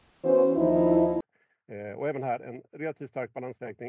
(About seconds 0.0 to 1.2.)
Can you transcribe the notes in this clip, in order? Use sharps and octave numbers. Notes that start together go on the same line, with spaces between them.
E3 B3 C#4 F#4 C5
D#2 F3 D#4 E4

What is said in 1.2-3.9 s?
Eh, och även här en relativt stark balansräkning.